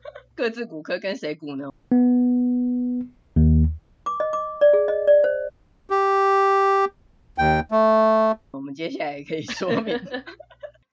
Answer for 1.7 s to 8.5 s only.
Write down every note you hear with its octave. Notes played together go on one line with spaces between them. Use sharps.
B3
D#2
D6
D#5
D6
D5
G#4
D#5
D5
C5
G4
D#2 G5
A3